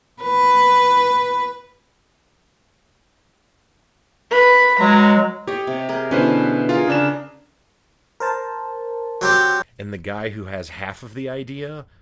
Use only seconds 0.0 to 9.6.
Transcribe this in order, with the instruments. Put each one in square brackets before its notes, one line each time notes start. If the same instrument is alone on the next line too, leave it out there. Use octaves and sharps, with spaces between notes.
[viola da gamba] B4
[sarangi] B4
[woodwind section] F#3 G#3 [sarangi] A#5
[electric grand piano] G4 [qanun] C#5 D#5
[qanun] C3
G#4 A#4 D#5
[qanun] B2 D3 E3 [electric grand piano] C#4 B4 C5
[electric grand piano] F4 [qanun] G#4 A#4 F5
[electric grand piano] C#3 D4 E7
[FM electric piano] A#4 C5 A5
[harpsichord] F#3 C4 G4